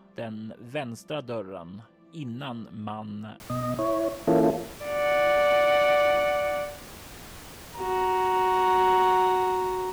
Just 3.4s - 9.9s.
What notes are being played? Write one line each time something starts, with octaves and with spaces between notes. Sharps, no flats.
B2 D#5
E4 C#5
E3 A#3 C#4 E4 F4 A4
D5 F#5
F#4 A#5